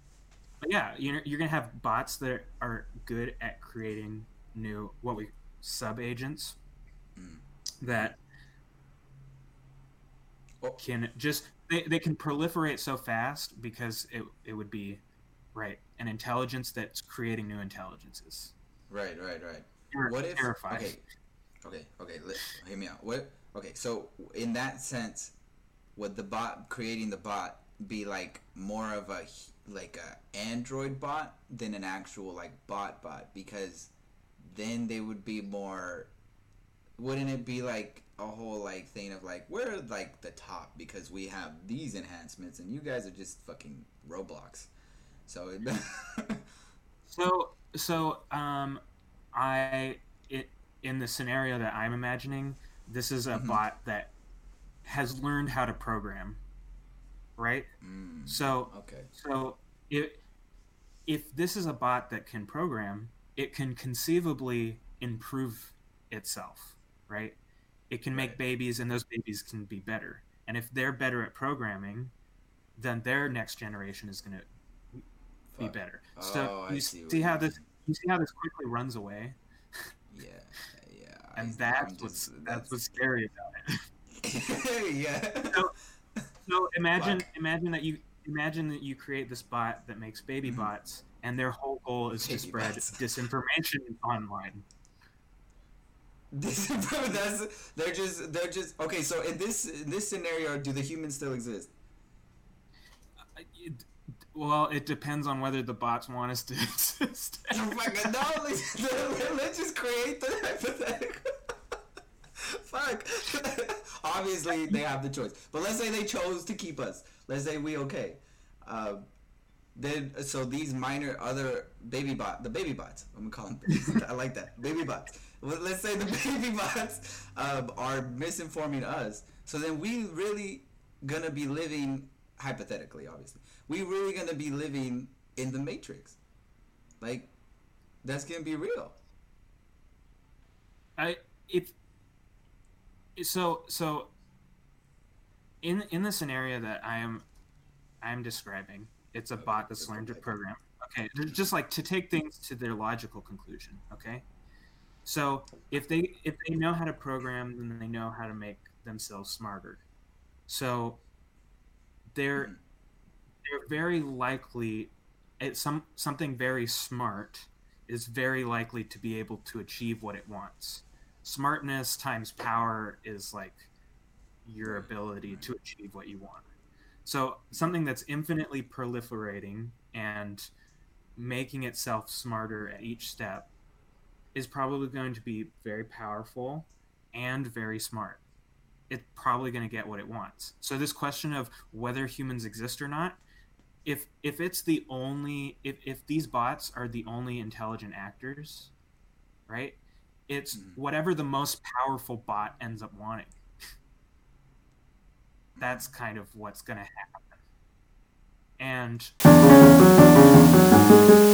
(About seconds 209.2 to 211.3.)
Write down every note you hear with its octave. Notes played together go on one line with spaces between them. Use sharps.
E2 D4
C#3
C#4
E2
F#3
E2 D4
C#3
E2
F#3
G#2
G#3
G#3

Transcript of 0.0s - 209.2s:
but yeah you're you're gonna have bots that are good at creating new what we sub agents Mm. that Oh. can just they, they can proliferate so fast because it it would be right an intelligence that's creating new intelligences. Right, right, right. What if okay okay okay li- hear me out what okay so in that sense would the bot creating the bot be like more of a like a android bot than an actual like bot bot because then they would be more wouldn't it be like a whole like thing of like we're like the top because we have these enhancements and you guys are just fucking roblox so it, So so um, I it in the scenario that I'm imagining, this is a Mhm. bot that has learned how to program, right? Mm, So okay so if if this is a bot that can program, it can conceivably improve itself, right? It can make Right. babies, and those babies can be better. And if they're better at programming, then their next generation is going to be better. Oh, so I you see see, how this you see how this quickly runs away, Yeah, yeah. and I- that's what's just- that's what's scary about it. yeah. So- So imagine imagine that you imagine that you create this bot that makes baby Mhm. bots, and their whole goal is to spread bots. disinformation online. This, that's they're just they're just okay. So in this in this scenario, do the humans still exist? It- well, it depends on whether the bots want us to exist. Oh my god, no! Let's, let's just create the hypothetical. Fuck. Obviously, they have the choice. But let's say they chose to keep us. Let's say we okay. Um, then so these minor other baby bot, the baby bots. I'm gonna call them. I like that. Baby bots. Let's say the baby bots um, are misinforming us. So then we really gonna be living hypothetically, obviously. We really gonna be living in the matrix. Like that's gonna be real. I if so so in in the scenario that I am I'm describing, it's a bot that's learned to program. Okay, just like to take things to their logical conclusion. Okay, so if they if they know how to program, then they know how to make themselves smarter. So they're Mhm. they're very likely it's some something very smart is very likely to be able to achieve what it wants. Smartness times power is like your ability to achieve what you want. So something that's infinitely proliferating and making itself smarter at each step is probably going to be very powerful and very smart. It's probably going to get what it wants. So this question of whether humans exist or not, if if it's the only if, if these bots are the only intelligent actors, right? It's Mhm. whatever the most powerful bot ends up wanting. That's kind of what's going to happen. And